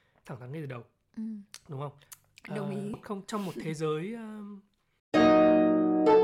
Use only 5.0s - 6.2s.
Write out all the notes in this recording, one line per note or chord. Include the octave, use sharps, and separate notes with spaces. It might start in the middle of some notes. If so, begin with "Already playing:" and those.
A#2 F#3 A#3 D#4 D#5
A4 A5